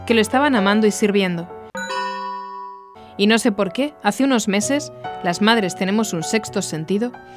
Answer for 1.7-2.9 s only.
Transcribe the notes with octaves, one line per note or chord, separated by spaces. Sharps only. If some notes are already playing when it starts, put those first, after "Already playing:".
G3 F#6
G4 B5 C#6